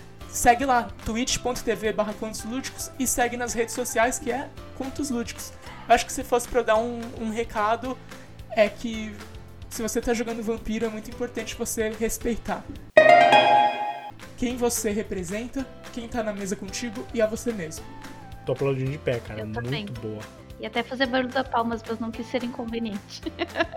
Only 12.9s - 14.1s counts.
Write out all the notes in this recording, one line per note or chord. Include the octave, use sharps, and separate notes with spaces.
D#5
F5
G5
G#5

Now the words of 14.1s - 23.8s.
quem você representa, quem tá na mesa contigo e a você mesmo. Tô aplaudindo de pé, cara. Muito boa. E até fazer barulho da palmas, mas não quis ser inconveniente.